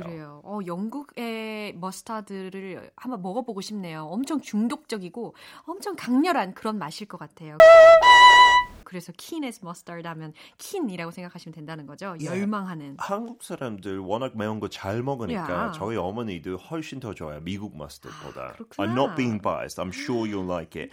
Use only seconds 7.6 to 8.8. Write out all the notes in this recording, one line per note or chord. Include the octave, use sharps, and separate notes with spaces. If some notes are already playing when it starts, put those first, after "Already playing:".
Already playing: E5
B5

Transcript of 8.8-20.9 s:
그래서 keen as mustard 하면 keen이라고 생각하시면 된다는 거죠. 열망하는. 한국 사람들 워낙 매운 거 잘 먹으니까 야. 저희 어머니도 훨씬 더 좋아요. 미국 머스터드보다. I'm not being biased. I'm sure you'll like it.